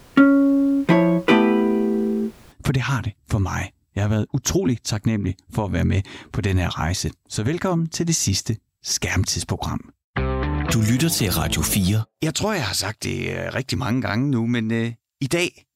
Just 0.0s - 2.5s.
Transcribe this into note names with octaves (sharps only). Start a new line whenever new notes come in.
C#4
F3 E4 C#5
A3 B3 E4 G4 B4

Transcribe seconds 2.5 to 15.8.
For det har det for mig. Jeg har været utrolig taknemmelig for at være med på den her rejse. Så velkommen til det sidste skærmtidsprogram. Du lytter til Radio 4. Jeg tror, jeg har sagt det øh, rigtig mange gange nu, men øh, i dag